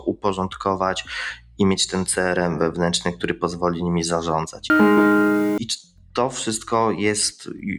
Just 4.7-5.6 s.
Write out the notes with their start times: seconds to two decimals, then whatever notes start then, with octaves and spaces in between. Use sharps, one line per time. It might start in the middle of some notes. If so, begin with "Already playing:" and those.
Already playing: D#4 F6
4.79 G#3
4.97 D#4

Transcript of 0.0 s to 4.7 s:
uporządkować i mieć ten CRM wewnętrzny, który pozwoli nimi zarządzać.